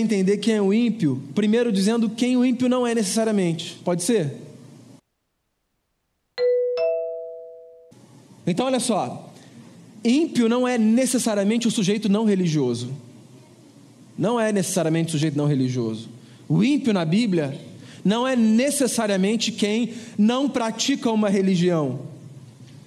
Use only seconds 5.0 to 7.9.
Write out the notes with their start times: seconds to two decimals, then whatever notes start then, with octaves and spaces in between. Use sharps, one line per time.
6.38 B4
6.77 E5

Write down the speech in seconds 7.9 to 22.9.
Então, olha só. Ímpio não é necessariamente o sujeito não religioso. Não é necessariamente o sujeito não religioso. O ímpio na Bíblia não é necessariamente quem não pratica uma religião.